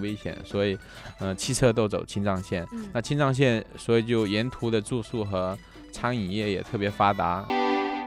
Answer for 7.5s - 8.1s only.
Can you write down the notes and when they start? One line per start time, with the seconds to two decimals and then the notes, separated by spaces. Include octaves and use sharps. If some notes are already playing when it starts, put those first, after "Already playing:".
Already playing: B3 D4 G4